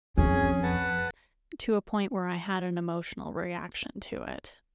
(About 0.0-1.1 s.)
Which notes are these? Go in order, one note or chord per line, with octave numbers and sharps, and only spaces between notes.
F2 C#4 G#4 G#5
B4 F#5 A5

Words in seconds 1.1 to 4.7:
to a point where I had an emotional reaction to it?